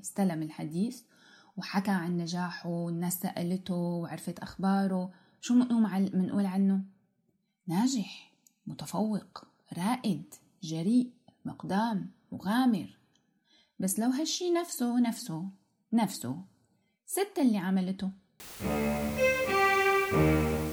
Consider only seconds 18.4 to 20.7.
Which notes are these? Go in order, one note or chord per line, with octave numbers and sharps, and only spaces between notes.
D2
C5
G4
D#2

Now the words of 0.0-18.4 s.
استلم الحديث وحكى عن نجاحه والناس سألته وعرفت أخباره شو منقول عنه؟ ناجح متفوق رائد جريء مقدام مغامر بس لو هالشي نفسه نفسه نفسه. ست اللي عملته.